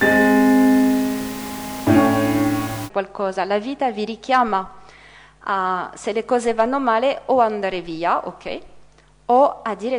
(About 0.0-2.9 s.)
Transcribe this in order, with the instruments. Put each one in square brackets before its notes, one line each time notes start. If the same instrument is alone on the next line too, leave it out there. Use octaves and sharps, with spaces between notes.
[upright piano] G#3 A6 [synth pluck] C4
[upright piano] A2 C#4 [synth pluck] D4 E4 G5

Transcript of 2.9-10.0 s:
qualcosa, la vita vi richiama a, se le cose vanno male o andare via, ok? O a dire